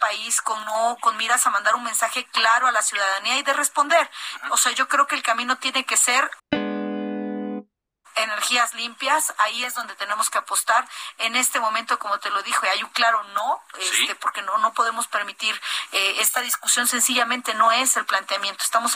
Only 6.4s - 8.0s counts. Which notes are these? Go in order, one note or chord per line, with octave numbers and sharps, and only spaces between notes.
G#3 B3 D4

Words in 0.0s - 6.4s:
país, con no, con miras a mandar un mensaje claro a la ciudadanía y de responder. O sea, yo creo que el camino tiene que ser